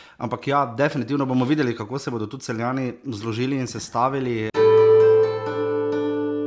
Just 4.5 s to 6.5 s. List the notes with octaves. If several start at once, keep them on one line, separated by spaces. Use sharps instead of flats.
A2 G3 A4
D5
C5
A4
D4
D4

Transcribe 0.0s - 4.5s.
Ampak ja, definitivno bomo videli, kako se bodo tu celjani zložili in sestavili.